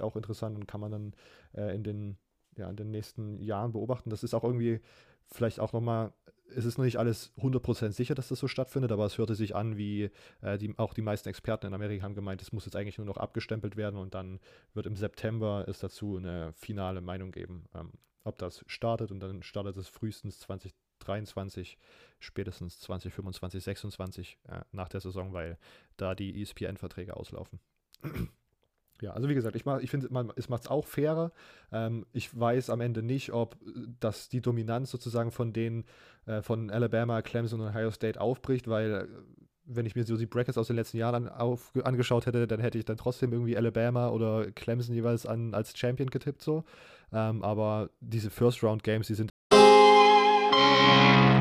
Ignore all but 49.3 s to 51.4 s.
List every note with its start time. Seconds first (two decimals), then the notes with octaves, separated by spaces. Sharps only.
49.52 G#3 C4 G4 G#5 C6
50.53 C2 C#4 C6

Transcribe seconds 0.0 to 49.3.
auch interessant und kann man dann äh, in den ja, in den nächsten Jahren beobachten. Das ist auch irgendwie vielleicht auch nochmal, es ist noch nicht alles 100% sicher, dass das so stattfindet, aber es hörte sich an, wie äh, die, auch die meisten Experten in Amerika haben gemeint, es muss jetzt eigentlich nur noch abgestempelt werden und dann wird im September es dazu eine finale Meinung geben, ähm, ob das startet und dann startet es frühestens 2023, spätestens 2025, 2026 äh, nach der Saison, weil da die ESPN-Verträge auslaufen. Ja, also wie gesagt, ich, ich finde, es macht es auch fairer. Ähm, ich weiß am Ende nicht, ob das die Dominanz sozusagen von den äh, von Alabama, Clemson und Ohio State aufbricht, weil äh, wenn ich mir so die Brackets aus den letzten Jahren auf, angeschaut hätte, dann hätte ich dann trotzdem irgendwie Alabama oder Clemson jeweils an, als Champion getippt so. Ähm, aber diese First-Round-Games, die sind